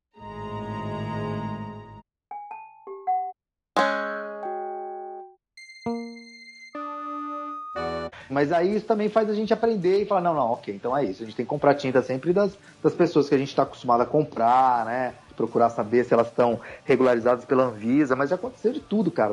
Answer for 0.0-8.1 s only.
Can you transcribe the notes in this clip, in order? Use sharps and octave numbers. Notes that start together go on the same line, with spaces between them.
G#1 A2 G#3 A#5
G#5
A5
G4
F#5
G#3 C#4 E6 F#6 G6
F#4 G5
C7
A#3
D4 D#6
E2 F#4 D5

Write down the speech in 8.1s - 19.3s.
Mas aí isso também faz a gente aprender e falar, não, não, ok, então é isso. A gente tem que comprar tinta sempre das, das pessoas que a gente está acostumado a comprar, né? Procurar saber se elas estão regularizadas pela Anvisa, mas já aconteceu de tudo, cara.